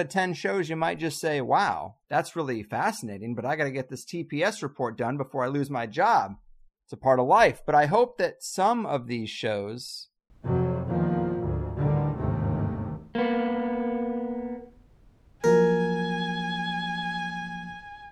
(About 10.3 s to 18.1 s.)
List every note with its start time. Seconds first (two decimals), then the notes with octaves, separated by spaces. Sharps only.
10.43 F2 C3 F#3
10.87 E2 A#2 D#3 F3
11.40 D2 G#2
11.78 A1 A2 D3 D#3 G3
12.17 G1 D#2 G#2 C3 D#3 A3
13.15 A#3 B3
15.44 F3 F#3 A#3 A#4 G#5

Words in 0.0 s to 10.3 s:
of 10 shows, you might just say, wow, that's really fascinating, but I got to get this TPS report done before I lose my job. It's a part of life. But I hope that some of these shows